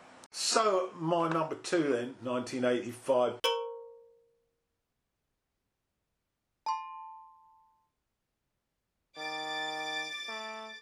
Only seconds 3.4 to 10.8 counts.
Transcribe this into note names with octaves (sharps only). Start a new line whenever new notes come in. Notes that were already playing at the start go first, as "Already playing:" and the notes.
A#4 C5 A#5 C#6 D7 G7
A5 C6
D#3 D6 A6
A3